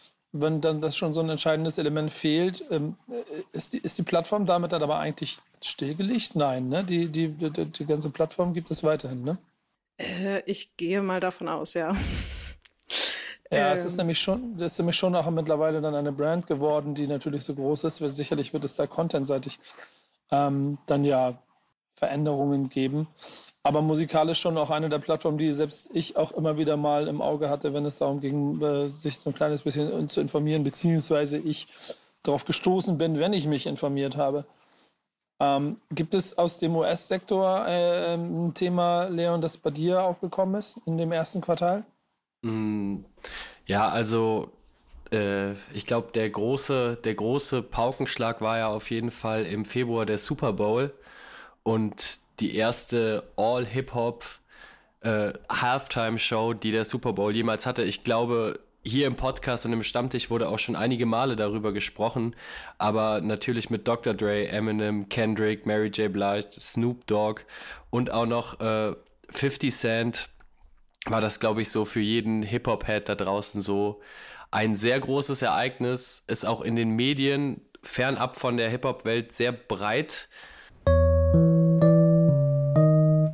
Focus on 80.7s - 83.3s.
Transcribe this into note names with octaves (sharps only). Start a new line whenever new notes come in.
E2 C#5
E3
E3 D5
C#3
D#3 D#5